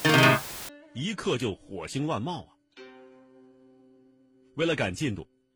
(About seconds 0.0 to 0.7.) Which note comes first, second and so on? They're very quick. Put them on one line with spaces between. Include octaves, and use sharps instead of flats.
D#3 A#3 C3 G#3 A2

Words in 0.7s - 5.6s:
一刻就火星乱冒啊。为了赶进度，